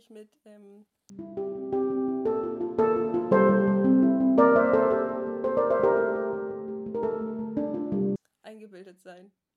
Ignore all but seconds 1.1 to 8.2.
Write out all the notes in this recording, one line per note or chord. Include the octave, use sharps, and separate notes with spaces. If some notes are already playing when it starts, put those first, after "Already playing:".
Already playing: G3
E4
G4
C4
C4 G4
C4
E4
A#3 A4
F4
F4
A#3 A4
F4
F4
G3 A4 C5
G3
G3
C4
E4
C4
A#3 A#4 D5
A#3 C5 E5
A#3 A4 C5
G4 A4
G4
A#3
A3 A4 C5
G4 A#4 D5
C5 E5
A3 G4 A#4
E4 A4
G4
A3
A3
G4
A3
A#4
A3 A4
A3
A3
D4
F4
G3